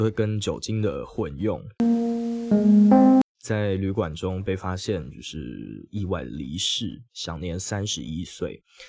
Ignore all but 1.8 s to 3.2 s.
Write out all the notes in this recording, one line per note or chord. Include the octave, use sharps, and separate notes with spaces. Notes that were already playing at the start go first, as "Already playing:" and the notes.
Already playing: A#3
G#3
C4